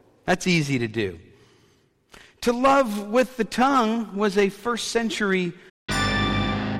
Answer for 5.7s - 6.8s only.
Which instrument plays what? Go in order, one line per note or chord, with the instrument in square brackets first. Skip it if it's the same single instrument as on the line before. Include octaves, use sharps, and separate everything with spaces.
[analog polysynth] G1 D6 A6 [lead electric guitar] G#2 C3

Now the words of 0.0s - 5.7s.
That's easy to do. To love with the tongue was a first century